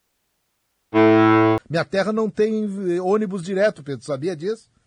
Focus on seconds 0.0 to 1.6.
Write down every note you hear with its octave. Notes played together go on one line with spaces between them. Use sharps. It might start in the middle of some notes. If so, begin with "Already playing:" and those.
A2